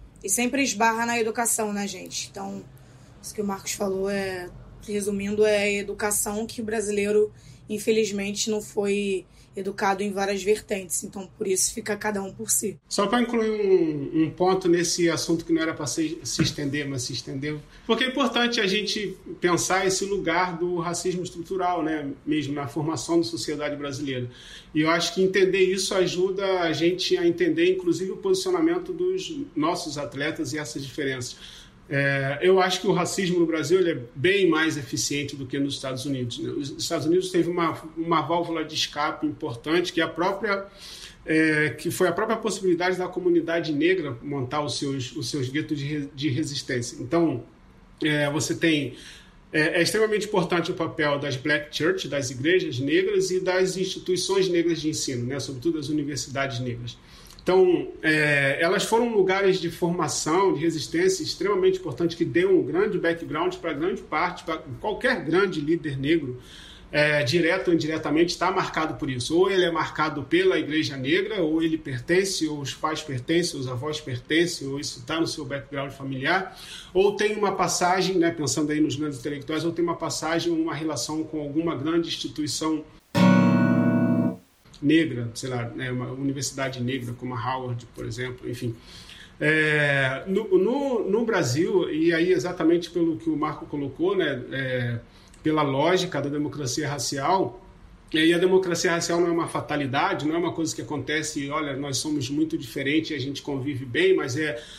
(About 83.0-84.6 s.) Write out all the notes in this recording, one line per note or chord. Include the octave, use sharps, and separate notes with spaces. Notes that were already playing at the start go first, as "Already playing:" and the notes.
A#2 D3 D#3 F#3 B3 E4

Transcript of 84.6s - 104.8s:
negra, sei lá, né, uma universidade negra como a Howard, por exemplo, enfim. É, no, no, no, Brasil, e aí exatamente pelo que o Marco colocou, né, é, pela lógica da democracia racial, e a democracia racial não é uma fatalidade, não é uma coisa que acontece e, olha, nós somos muito diferentes e a gente convive bem, mas é,